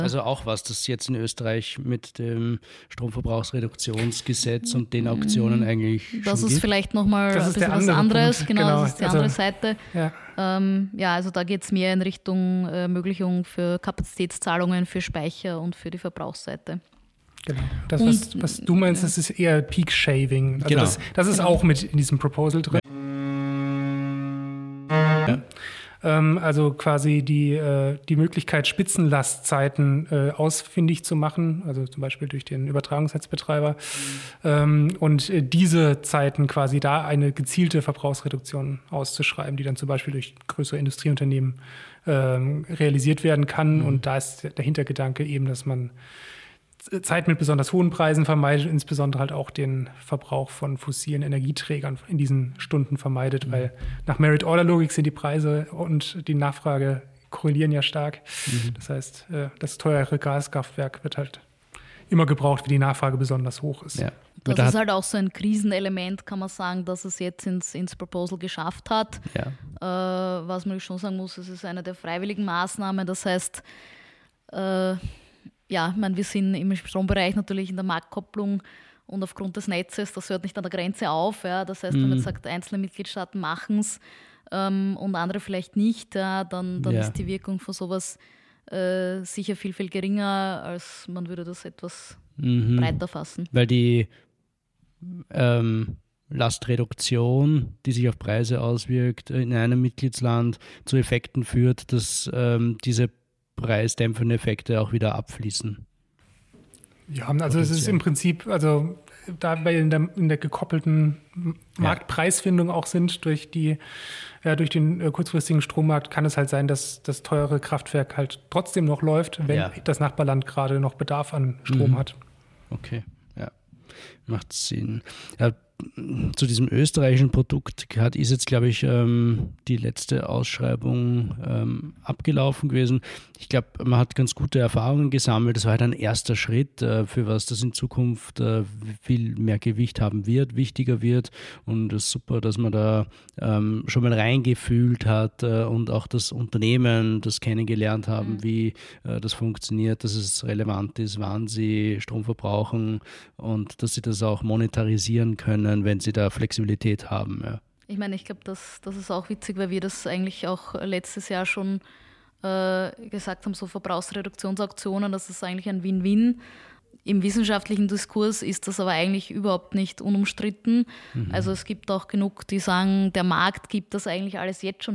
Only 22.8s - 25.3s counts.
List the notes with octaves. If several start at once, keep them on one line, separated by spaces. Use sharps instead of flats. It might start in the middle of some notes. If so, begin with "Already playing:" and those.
C#3
D#3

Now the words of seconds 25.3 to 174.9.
Ja. Ähm, also quasi die, äh, die Möglichkeit, Spitzenlastzeiten äh, ausfindig zu machen, also zum Beispiel durch den Übertragungsnetzbetreiber. Mhm. Ähm, und äh, diese Zeiten quasi da eine gezielte Verbrauchsreduktion auszuschreiben, die dann zum Beispiel durch größere Industrieunternehmen ähm, realisiert werden kann. Mhm. Und da ist der Hintergedanke eben, dass man Zeit mit besonders hohen Preisen vermeidet, insbesondere halt auch den Verbrauch von fossilen Energieträgern in diesen Stunden vermeidet, mhm. weil nach Merit-Order-Logik sind die Preise und die Nachfrage korrelieren ja stark. Mhm. Das heißt, äh, das teure Gaskraftwerk wird halt immer gebraucht, wenn die Nachfrage besonders hoch ist. Ja. Das da ist halt auch so ein Krisenelement, kann man sagen, dass es jetzt ins, ins Proposal geschafft hat. Ja. Äh, was man schon sagen muss, es ist eine der freiwilligen Maßnahmen. Das heißt, äh, ja, ich meine, wir sind im Strombereich natürlich in der Marktkopplung und aufgrund des Netzes, das hört nicht an der Grenze auf. Ja. Das heißt, wenn man mhm. sagt, einzelne Mitgliedstaaten machen es ähm, und andere vielleicht nicht, ja, dann, dann ja. ist die Wirkung von sowas äh, sicher viel, viel geringer, als man würde das etwas mhm. breiter fassen. Weil die ähm, Lastreduktion, die sich auf Preise auswirkt, in einem Mitgliedsland zu Effekten führt, dass ähm, diese preisdämpfende Effekte auch wieder abfließen. Ja, also es ist im Prinzip, also da wir in der, in der gekoppelten Marktpreisfindung auch sind durch die, ja, durch den äh, kurzfristigen Strommarkt, kann es halt sein, dass das teure Kraftwerk halt trotzdem noch läuft, wenn ja. das Nachbarland gerade noch Bedarf an Strom mhm. hat. Okay, ja, macht Sinn. Ja, zu diesem österreichischen Produkt hat, ist jetzt, glaube ich, ähm, die letzte Ausschreibung ähm, abgelaufen gewesen. Ich glaube, man hat ganz gute Erfahrungen gesammelt. Das war halt ein erster Schritt, äh, für was das in Zukunft äh, viel mehr Gewicht haben wird, wichtiger wird. Und es ist super, dass man da ähm, schon mal reingefühlt hat äh, und auch das Unternehmen, das kennengelernt haben, mhm. wie äh, das funktioniert, dass es relevant ist, wann sie Strom verbrauchen und dass sie das auch monetarisieren können können, wenn sie da Flexibilität haben. Ja. Ich meine, ich glaube, das, das ist auch witzig, weil wir das eigentlich auch letztes Jahr schon äh, gesagt haben, so Verbrauchsreduktionsauktionen, das ist eigentlich ein Win-Win. Im wissenschaftlichen Diskurs ist das aber eigentlich überhaupt nicht unumstritten. Mhm. Also es gibt auch genug, die sagen, der Markt gibt das eigentlich alles jetzt schon